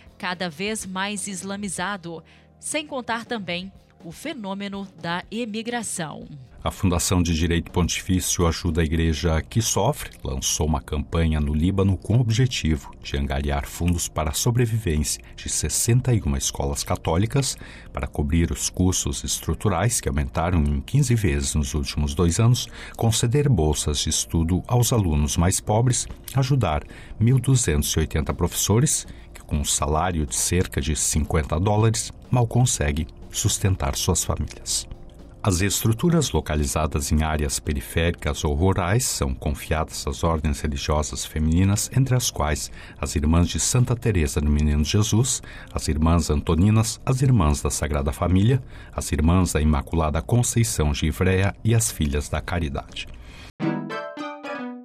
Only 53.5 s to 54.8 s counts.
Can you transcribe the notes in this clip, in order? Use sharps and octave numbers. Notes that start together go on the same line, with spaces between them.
D#3 G3 G#3 B3 D#4 E4
A4 D5 E5 C6 E6 G6
D4 G5 D#6
B3 C#4 D5 G#6 D#7
B3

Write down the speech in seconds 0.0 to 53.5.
cada vez mais islamizado, sem contar também o fenômeno da imigração. A Fundação de Direito Pontifício Ajuda a Igreja que Sofre lançou uma campanha no Líbano com o objetivo de angariar fundos para a sobrevivência de 61 escolas católicas para cobrir os custos estruturais que aumentaram em 15 vezes nos últimos dois anos, conceder bolsas de estudo aos alunos mais pobres, ajudar 1.280 professores que, com um salário de cerca de 50 dólares, mal conseguem sustentar suas famílias. As estruturas localizadas em áreas periféricas ou rurais são confiadas às ordens religiosas femininas, entre as quais as Irmãs de Santa Teresa do Menino Jesus, as Irmãs Antoninas, as Irmãs da Sagrada Família, as Irmãs da Imaculada Conceição de Ivrea e as Filhas da Caridade.